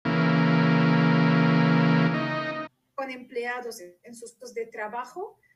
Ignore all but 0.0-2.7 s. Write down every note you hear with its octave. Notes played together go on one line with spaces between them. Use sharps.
C#3 E3 A#3
D#4